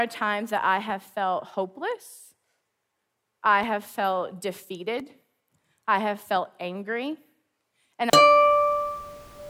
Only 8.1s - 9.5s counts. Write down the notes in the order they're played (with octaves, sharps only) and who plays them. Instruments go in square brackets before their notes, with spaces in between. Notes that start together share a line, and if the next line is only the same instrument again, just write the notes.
[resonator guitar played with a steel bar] D5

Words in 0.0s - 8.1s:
are times that I have felt hopeless, I have felt defeated, I have felt angry, and